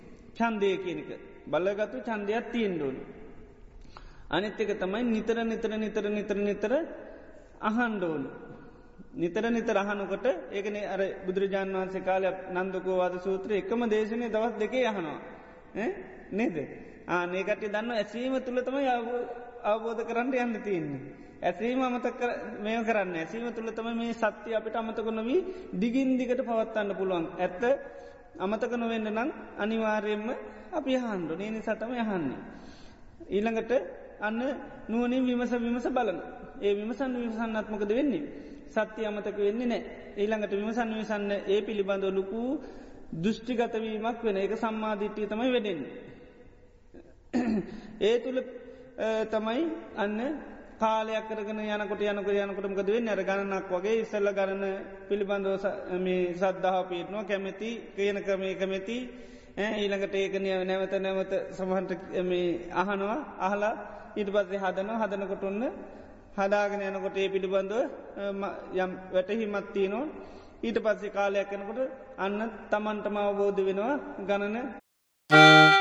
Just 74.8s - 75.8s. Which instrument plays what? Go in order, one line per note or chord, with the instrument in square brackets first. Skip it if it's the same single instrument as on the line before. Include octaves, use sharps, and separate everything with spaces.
[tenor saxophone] D#3 [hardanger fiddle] G4 [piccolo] F6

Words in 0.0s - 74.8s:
චන්දය කියනක බලගත්තු චන්දයක් තියෙන්ඩුවන. අනිත්්‍යක තමයි නිතර නිතර නිතර නිතර නිතර අහන්ඩෝන. නිතර නිතර අහනකොට ඒකන අර බුදුරජාන් වන්සේ කාලයක් නන්දකෝවාද සූත්‍ර එකම දේශනය දවත් දෙකේ යහනවා. නේද. ආනේකට දන්න ඇසීම තුළ තම අවබෝධ කරන්න යන්න තියන්නේ. ඇසීම අමතක මේ කරන්න ඇසීම තුළ තම මේ සත්‍යය අපිට අමතක නොවී දිගින් දිගට පවත්තන්න පුළුවන්. ඇත්ත අමතක නොවෙන්න නම් අනිවාර්යෙන්ම අපි හන්ඩු නේනි සතම යහන්නේ. ඊළඟට අන්න නුවනින් විමස විමස බලන ඒ විමසන්න විමසන්නත්මකද වෙන්නේ. සත්‍යය අමතක වෙන්නේ නෑ ඊළඟට විමසන්න විසන්න ඒ පිළිබඳව ලොකූ දෘෂ්ටිගතවීමක් වෙන එක සම්මාධිට්්‍යය තමයි වෙඩෙන්. ඒ තුළ තමයි අන්න කාලයක් කරගෙන යනකොට යනක යනකොටමකද වෙන්න? අර ගණනක් වගේ ඉස්සල්ල ගරන පිළිබඳව මේ සද්ධාව පීටනවා. කැමැති කියන ක්‍රමය කැමැති ඊළඟට ඒකනය නැවත නැවත සමහන්ට අහනවා අහලා ඊට පස්සේ හදනවා. හදනකොට ඔන්න හදාගෙන යනකොට ඒ පිළිබඳව යම් වැටහිමත්තියනවා ඊට පස්සේ කාලයක් යනකොට අන්න තමන්ටම අවබෝධ වෙනවා ගණන